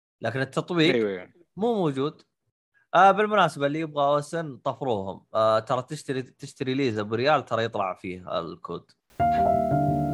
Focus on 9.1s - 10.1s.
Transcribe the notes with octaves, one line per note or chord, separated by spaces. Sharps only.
D#2 F5
G3 F5
E5
D#2
D3 F5
D#2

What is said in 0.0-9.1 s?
لكن التطبيق أيوه مو موجود. آه بالمناسبة اللي يبغى OSN طفروهم. آه ترى تشتري تشتري Lay's بريال ترى يطلع فيه الكود.